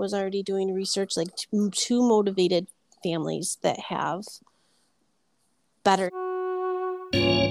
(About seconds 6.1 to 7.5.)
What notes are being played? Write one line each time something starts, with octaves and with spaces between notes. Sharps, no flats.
F#4
C2 G#2 E3 G3 A#3 C#4 F4 C#5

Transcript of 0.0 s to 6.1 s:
was already doing research like two, two motivated families that have better